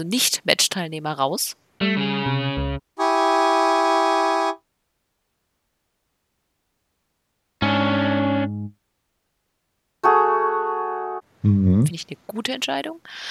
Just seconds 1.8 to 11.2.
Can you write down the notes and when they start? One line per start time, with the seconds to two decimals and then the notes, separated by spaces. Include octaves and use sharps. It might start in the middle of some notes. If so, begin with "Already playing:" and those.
1.81 G3 A3
1.97 C#3 G#4
2.26 C3
2.57 C#2
2.99 E4 G4 G#5 C#6 D#6
7.62 G#2 C#4 D4
10.03 A3 F#4 G#4